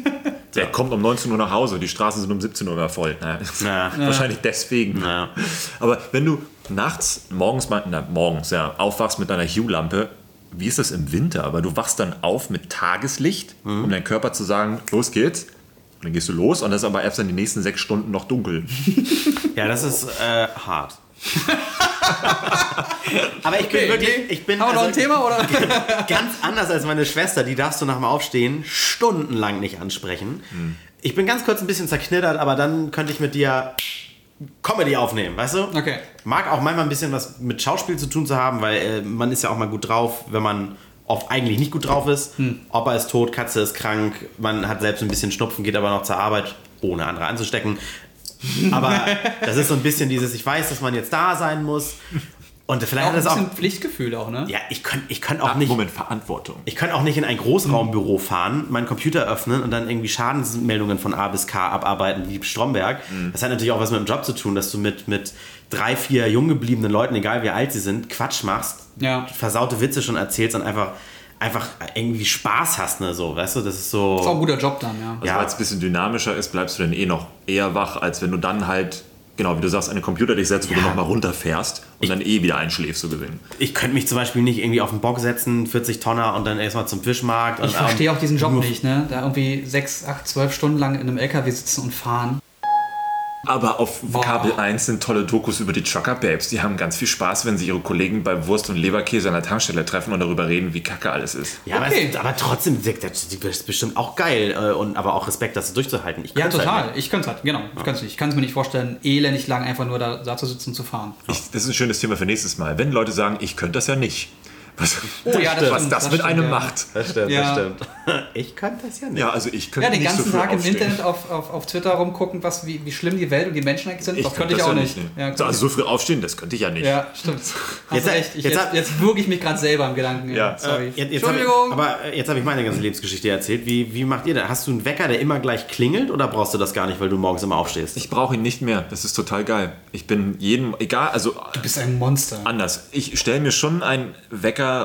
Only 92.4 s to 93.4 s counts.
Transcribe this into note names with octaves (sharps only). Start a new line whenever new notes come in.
G#5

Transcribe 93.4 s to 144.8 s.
Aber auf Boah. Kabel 1 sind tolle Dokus über die Trucker Babes. Die haben ganz viel Spaß, wenn sie ihre Kollegen bei Wurst und Leberkäse an der Tankstelle treffen und darüber reden, wie kacke alles ist. Ja, Okay. aber, es, aber trotzdem, das das ist bestimmt auch geil. äh, Und, aber auch Respekt, das durchzuhalten. Ich Ja, es total. Halt ich könnte es halt, genau. Ich könnte es nicht. Ich kann es mir nicht vorstellen, elendig lang einfach nur da, da zu sitzen und zu fahren. Ich, das ist ein schönes Thema für nächstes Mal. Wenn Leute sagen, ich könnte das ja nicht. Oh ja, das was stimmt, das, das mit stimmt, einem ja. macht. Das stimmt, Ja. das stimmt. Ich könnte das ja nicht. Ja, also ich könnte Ja, den nicht ganzen so früh Tag im aufstehen. Internet auf, auf, auf Twitter rumgucken, was, wie, wie schlimm die Welt und die Menschen eigentlich sind. das könnte ich auch ja nicht. so, also so früh aufstehen, das könnte ich ja nicht. ja stimmt. Hast Jetzt- du recht. Ich, jetzt jetzt, jetzt, würge ich mich gerade selber im Gedanken. Ja. sorry. Äh, jetzt, hab ich, Entschuldigung. aber jetzt habe ich meine ganze Lebensgeschichte erzählt. Wie, wie macht ihr das? Hast du einen Wecker, der immer gleich klingelt oder brauchst du das gar nicht, weil du morgens immer aufstehst? Ich brauche ihn nicht mehr. Das ist total geil. Ich bin jedem, egal, also du bist ein Monster. anders. Ich stelle mir schon einen Wecker,